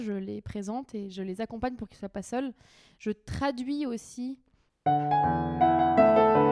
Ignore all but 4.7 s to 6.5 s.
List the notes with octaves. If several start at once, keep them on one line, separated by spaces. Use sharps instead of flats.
D3 F#5
G#5
E2
E4 F#5
F#5
A3 E5
A4
D3 B4